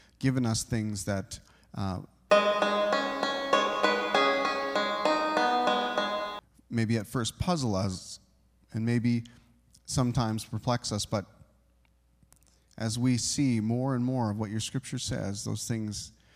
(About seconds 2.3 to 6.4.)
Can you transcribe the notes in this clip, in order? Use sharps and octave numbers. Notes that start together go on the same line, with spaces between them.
G#3 D#5
G#3
C#4
C#4
G#3 C#5
G#3 B4
C#4 G#4
C#4
G#3
D#4
B3
G#3
G#3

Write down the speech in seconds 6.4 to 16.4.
maybe at first puzzle us and maybe sometimes perplex us, but as we see more and more of what your scripture says, those things,